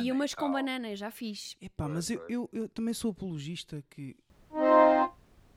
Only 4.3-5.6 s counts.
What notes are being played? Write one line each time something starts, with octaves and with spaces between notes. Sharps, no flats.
C4 D#4 F4 C5